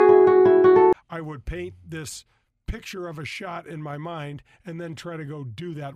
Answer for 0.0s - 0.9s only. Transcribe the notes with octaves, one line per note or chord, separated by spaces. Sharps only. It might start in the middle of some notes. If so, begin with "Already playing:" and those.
Already playing: B3 F#4 G#4
E4
F#4
E4
F#4
A4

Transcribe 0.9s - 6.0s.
I would paint this picture of a shot in my mind and then try to go do that.